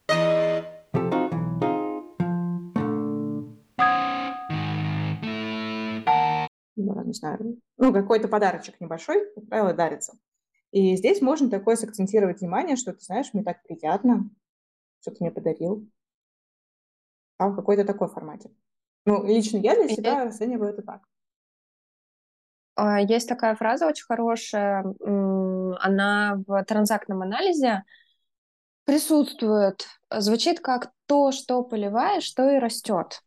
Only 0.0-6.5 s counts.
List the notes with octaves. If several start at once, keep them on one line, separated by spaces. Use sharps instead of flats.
E2 D#5
C3 F3 G4 A4
C4 D#4 F4 F#4
B1 E3
C4 D#4 F4 G#4
F3
A#2 D3 A3
C#4 C5 F#5 D#6 G#6
G#2 D#3
A3 E4
D#2 A#4 F#5 A5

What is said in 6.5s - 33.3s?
да, не знаю, ну, какой-то подарочек небольшой, как правило, дарится. И здесь можно такое сакцентировать внимание, что ты знаешь, мне так приятно, что ты мне подарил. А в какой-то такой формате. Ну, лично я для себя оцениваю это так. А, есть такая фраза очень хорошая, она в транзактном анализе присутствует, звучит как то, что поливаешь, то и растет.